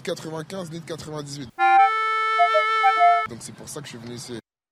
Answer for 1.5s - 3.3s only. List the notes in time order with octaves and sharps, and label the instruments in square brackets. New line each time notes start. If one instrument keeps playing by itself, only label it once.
[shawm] F4 [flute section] G5
[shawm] A4
[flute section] F5
D#5
G5
F5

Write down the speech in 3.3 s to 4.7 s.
Donc c'est pour ça que je suis venu ici.